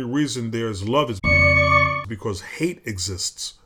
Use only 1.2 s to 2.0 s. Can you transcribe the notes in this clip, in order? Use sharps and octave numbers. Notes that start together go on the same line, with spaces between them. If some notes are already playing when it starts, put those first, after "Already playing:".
F2 C#3 D5 C#6 C#7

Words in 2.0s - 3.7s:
because hate exists